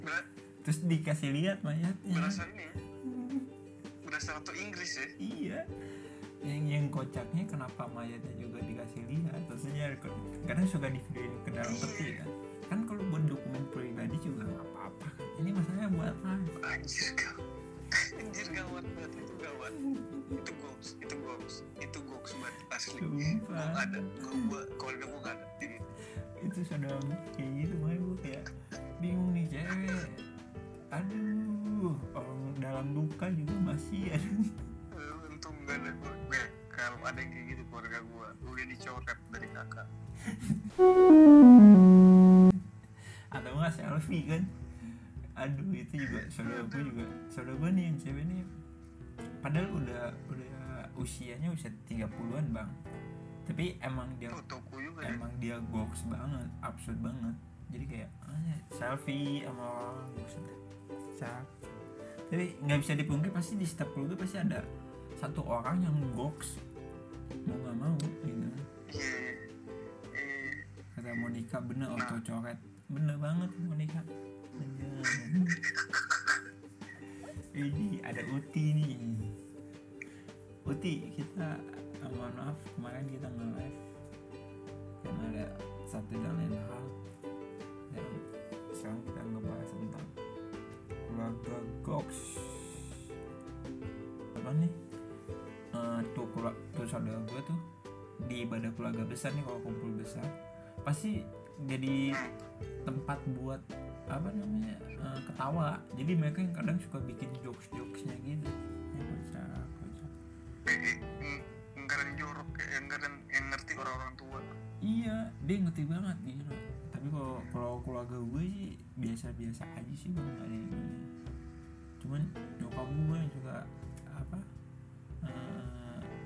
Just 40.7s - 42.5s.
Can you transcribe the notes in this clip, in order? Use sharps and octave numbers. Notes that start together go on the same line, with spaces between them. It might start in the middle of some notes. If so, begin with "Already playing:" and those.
F#4
F#4
D#4
D4
B3
G#3
F#3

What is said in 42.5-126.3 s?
Atau nggak selfie kan? Aduh itu juga saudara gue juga. Saudara gue nih yang cewek nih padahal udah udah usianya usia 30-an bang. Tapi emang dia juga ya emang dia goks banget absurd banget. Jadi kayak ah, selfie sama orang. Cak. tapi nggak bisa dipungkiri pasti di setiap keluarga pasti ada satu orang yang goks. Mau nggak mau gitu. Iya eh kata Monica bener auto coret. Bener banget Monica. Bener. ini ada Uti nih. Uti kita eh, mohon maaf kemarin kita nge-live. Karena ada satu dan lain hal dan sekarang kita ngebahas tentang keluarga Gox apa nih? Eh, tuh keluar tuh saudara gue tuh di ibadah keluarga besar nih kalau kumpul besar pasti jadi tempat buat apa namanya eh, ketawa. Jadi mereka yang kadang suka bikin jokes jokesnya gitu. Ya, kocak kocak yang jorok eh, yang ngerti orang-orang tua. Iya dia ngerti banget gitu. Tapi kalau kalau keluarga gue sih biasa-biasa aja sih bang nggak ada yang ini. cuman nyokap gue suka apa eh,